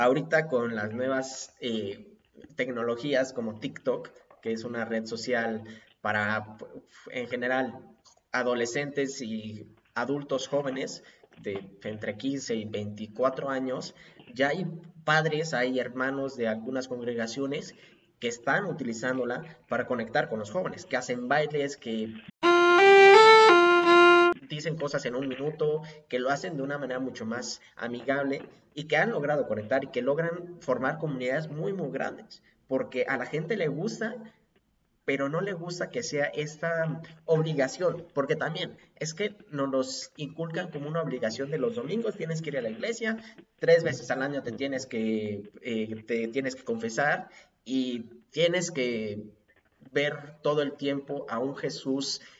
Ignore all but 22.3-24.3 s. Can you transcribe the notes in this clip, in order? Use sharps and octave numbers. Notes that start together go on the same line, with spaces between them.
F4
G4
A4
F4
F4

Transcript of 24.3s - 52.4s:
dicen cosas en un minuto, que lo hacen de una manera mucho más amigable y que han logrado conectar y que logran formar comunidades muy, muy grandes, porque a la gente le gusta pero no le gusta que sea esta obligación, porque también es que nos los inculcan como una obligación de los domingos, tienes que ir a la iglesia, tres veces al año te tienes que, eh, te tienes que confesar y tienes que ver todo el tiempo a un Jesús,